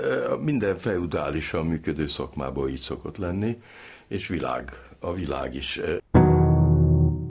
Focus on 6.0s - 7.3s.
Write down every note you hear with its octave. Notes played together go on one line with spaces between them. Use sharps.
E2 B2 D#3 F#3